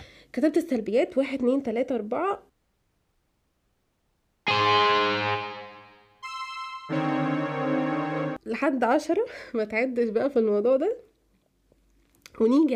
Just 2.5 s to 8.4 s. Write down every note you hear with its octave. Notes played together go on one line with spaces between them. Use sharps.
G#4 C5
C6 E6
D3 D#3 C4 C#5